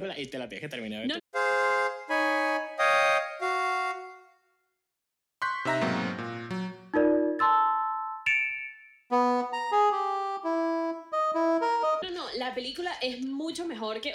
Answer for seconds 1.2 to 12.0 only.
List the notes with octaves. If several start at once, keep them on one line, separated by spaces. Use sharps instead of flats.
G#4 C5 F5
D#4 C#5 G#5 B5
C#5 D#5 F5 G5 D#6
F#4 F5
C6 C#6 F#6 G6 B6
C3 D#4 E5 A#5 A#6
G#2 B2 F#3 A#3 C4
A#2
F#3
D#4 F4 A#4 D5
A5 C6 E6 A6
A6 C#7 D7 E7 F7
B3
A#5
G#4
G4
E4
D#5
E4
A#4
D#5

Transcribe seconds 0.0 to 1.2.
película y te la tienes que terminar de No, tú.